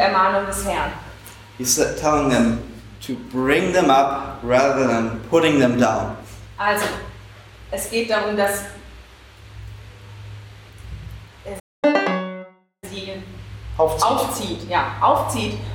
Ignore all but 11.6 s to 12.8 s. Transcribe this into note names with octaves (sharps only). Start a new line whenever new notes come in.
D4
G4
F#3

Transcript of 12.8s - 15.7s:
sie aufzieht, ja, aufzieht,